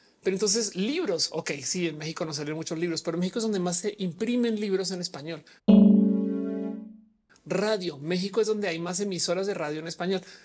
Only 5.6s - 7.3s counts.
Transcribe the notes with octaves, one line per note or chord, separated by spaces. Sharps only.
G3 A3 C#4